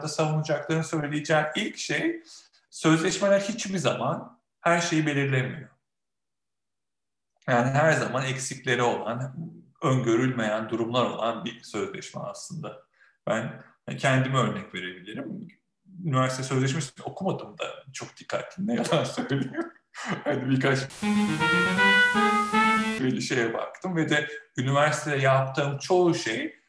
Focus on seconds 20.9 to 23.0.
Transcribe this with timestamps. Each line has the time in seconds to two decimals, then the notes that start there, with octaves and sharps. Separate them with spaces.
21.03 G#3
21.16 G#3
21.28 D#3
21.40 E3 A#4
21.53 F3
21.66 F#3
21.77 G3 B4
22.15 A3 G#4
22.53 A3 A4
22.65 A3
22.77 A3